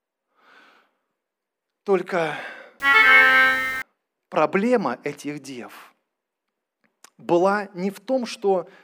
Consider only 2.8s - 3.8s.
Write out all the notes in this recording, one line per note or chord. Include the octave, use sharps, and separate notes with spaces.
C#4
A4
C4